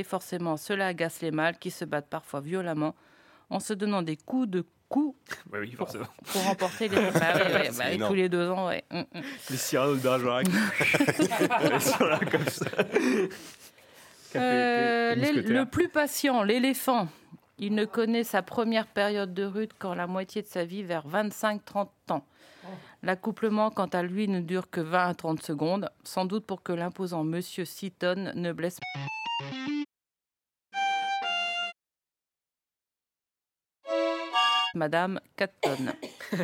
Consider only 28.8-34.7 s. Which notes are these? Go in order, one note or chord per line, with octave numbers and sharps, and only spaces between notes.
F#5
C#3
A5
A#5
C#3
C4
D4
G5
F5
E4 C#5 E5
F#5 A#5 D6 G#6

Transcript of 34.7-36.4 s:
madame 4 tonnes.